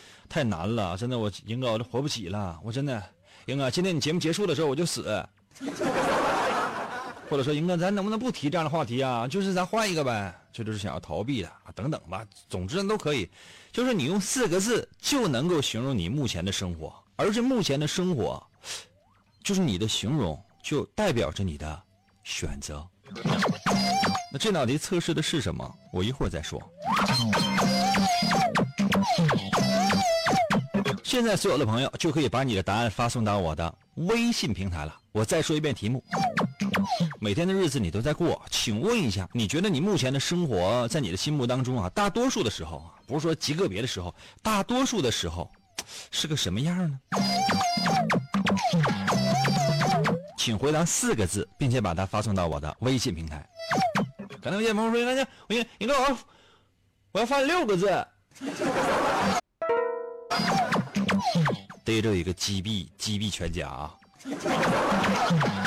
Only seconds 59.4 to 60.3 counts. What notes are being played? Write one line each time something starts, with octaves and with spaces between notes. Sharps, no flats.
E5
A#4
B4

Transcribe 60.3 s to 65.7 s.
逮着一个击毙，击毙全家啊！